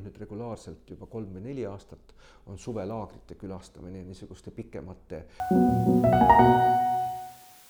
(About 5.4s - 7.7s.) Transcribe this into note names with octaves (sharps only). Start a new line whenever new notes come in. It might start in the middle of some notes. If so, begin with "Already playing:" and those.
Already playing: F#5
F#3 B3
A#2
F#3 B3
B2 E5
F#5
A#3 G#5
A#5
B2 F#5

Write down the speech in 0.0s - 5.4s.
nüüd regulaarselt juba kolm või neli aastat, on suvelaagrite külastamine ja niisuguste pikemate